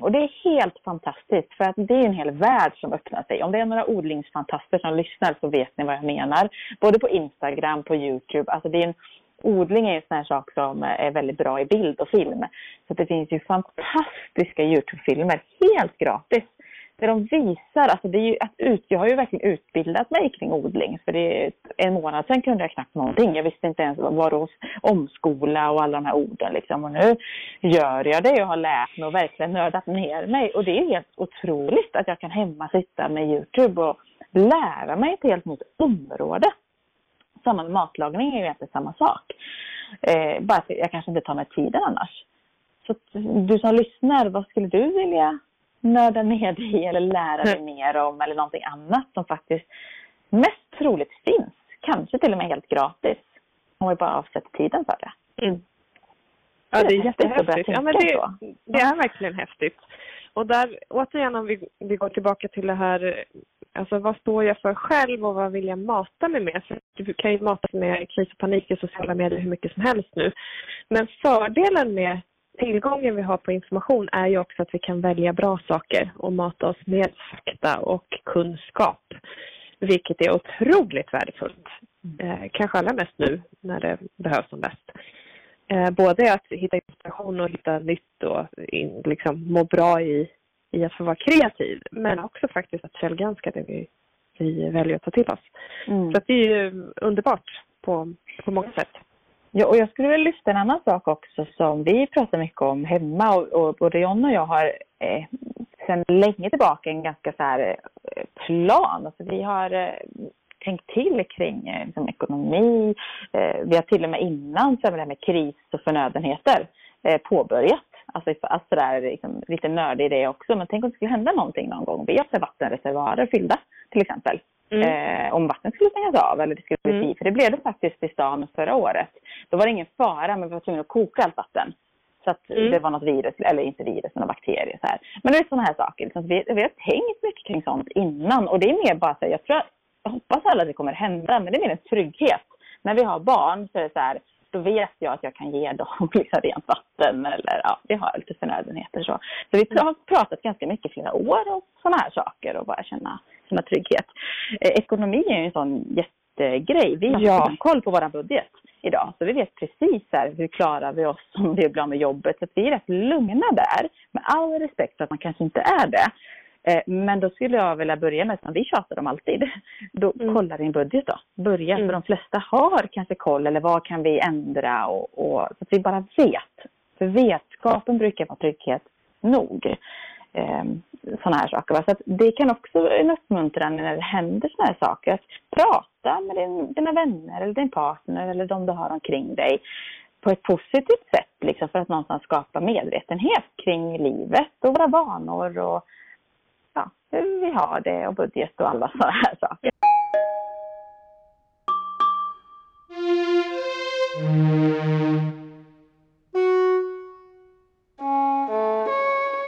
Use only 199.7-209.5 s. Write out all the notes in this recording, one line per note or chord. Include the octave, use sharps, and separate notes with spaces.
G#5
D#5
D6
D6
F4
C5
D#3
F#4
C#4
A3
C#5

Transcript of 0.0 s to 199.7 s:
Och det är helt fantastiskt för att det är en hel värld som öppnar sig. Om det är några odlingsfantaster som lyssnar så vet ni vad jag menar. Både på Instagram, på Youtube, alltså det är en Odling är en sån här sak som är väldigt bra i bild och film. Så det finns ju fantastiska Youtube-filmer helt gratis det de visar, alltså det är ju att ut, jag har ju verkligen utbildat mig kring odling. För det är en månad sedan kunde jag knappt någonting. Jag visste inte ens vad det omskola och alla de här orden liksom. Och nu gör jag det. Jag har lärt mig och verkligen nördat ner mig. Och det är helt otroligt att jag kan hemma sitta med Youtube och lära mig ett helt nytt område. Samma med matlagning är ju egentligen samma sak. Eh, bara att jag kanske inte tar mig tiden annars. Så du som lyssnar, vad skulle du vilja nörda ner dig eller lära dig mer om eller någonting annat som faktiskt mest troligt finns. Kanske till och med helt gratis. Om vi bara avsätter tiden för det. Mm. Ja, det är jättehäftigt. Ja, men det, det är verkligen häftigt. Och där, återigen om vi, vi går tillbaka till det här, alltså vad står jag för själv och vad vill jag mata mig med? För du kan ju mata med kris och panik i sociala medier hur mycket som helst nu. Men fördelen med tillgången vi har på information är ju också att vi kan välja bra saker och mata oss med fakta och kunskap. Vilket är otroligt värdefullt. Eh, kanske allra mest nu när det behövs som bäst. Eh, både att hitta inspiration och hitta nytt och in, liksom må bra i, i att få vara kreativ. Men också faktiskt att källgranska det vi, vi väljer att ta till oss. Mm. Så det är ju underbart på, på många sätt. Ja, och jag skulle vilja lyfta en annan sak också som vi pratar mycket om hemma och, och både John och jag har eh, sedan länge tillbaka en ganska så här eh, plan. Alltså vi har eh, tänkt till kring eh, liksom, ekonomi. Eh, vi har till och med innan så det här med kris och förnödenheter eh, påbörjat. Alltså, alltså där, liksom, lite nördig det också. Men tänk om det skulle hända någonting någon gång. Vi har vattenreservoarer fyllda till exempel. Mm. Eh, om vattnet skulle stängas av eller det skulle bli mm. För det blev det faktiskt i stan förra året. Då var det ingen fara men vi var tvungna att koka allt vatten. Så att mm. det var något virus, eller inte virus, men bakterier. Så här. Men det är sådana här saker. Liksom, vi, vi har tänkt mycket kring sånt innan. Och det är mer bara så här, jag tror, jag hoppas alla att det kommer hända, men det är mer en trygghet. När vi har barn så är det så här, då vet jag att jag kan ge dem liksom rent vatten eller ja, vi har lite förnödenheter så. Så vi har pratat ganska mycket flera år om sådana här saker och bara känna, känna trygghet. Eh, ekonomi är ju en sån jättegrej. Vi har ja. koll på vår budget idag. Så vi vet precis här, hur klarar vi oss om vi blir med jobbet. Så vi är rätt lugna där. Med all respekt för att man kanske inte är det. Eh, men då skulle jag vilja börja med, som vi tjatar om alltid, då mm. kolla din budget då. Börja, mm. för de flesta har kanske koll eller vad kan vi ändra och, och så att vi bara vet. För vetskapen brukar vara trygghet nog. Eh, sådana här saker. Så att det kan också vara en uppmuntran när det händer sådana här saker. Att prata med din, dina vänner eller din partner eller de du har omkring dig på ett positivt sätt liksom för att någonstans skapa medvetenhet kring livet och våra vanor och ja, hur vi har det och budget och alla sådana här saker.